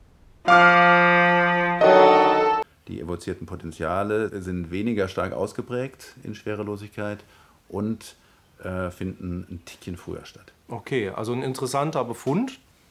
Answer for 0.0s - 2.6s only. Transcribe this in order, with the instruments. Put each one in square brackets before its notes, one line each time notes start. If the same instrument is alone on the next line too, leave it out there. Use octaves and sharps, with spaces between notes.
[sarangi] F3 [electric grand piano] F5 D6 F6
[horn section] D3 D#3 F#3 [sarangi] A4 [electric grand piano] D#5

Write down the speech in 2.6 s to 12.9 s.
die evozierten Potenziale sind weniger stark ausgeprägt in Schwerelosigkeit und äh, finden ein Tickchen früher statt. Okay, also ein interessanter Befund,